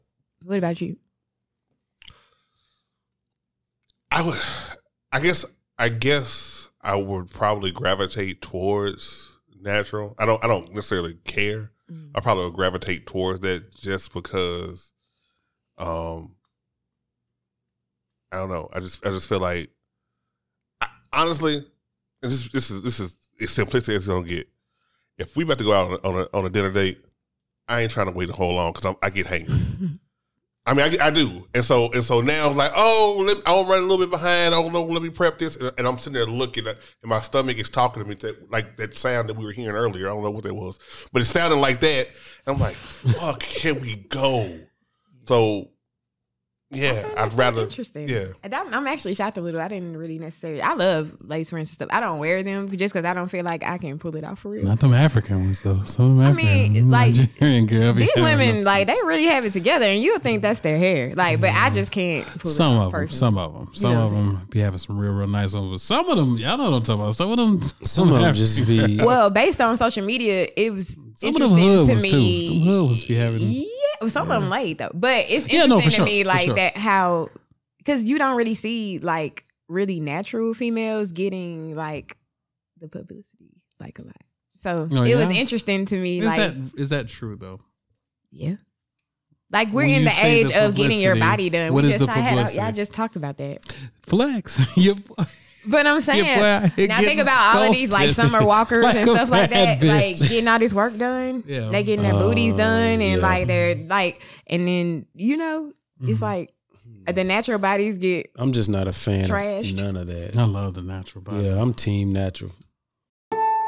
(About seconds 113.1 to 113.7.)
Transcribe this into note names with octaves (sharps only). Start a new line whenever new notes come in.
A4